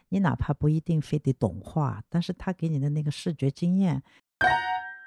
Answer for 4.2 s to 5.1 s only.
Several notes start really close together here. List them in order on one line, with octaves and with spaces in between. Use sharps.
G6 F#5 A#6 A#5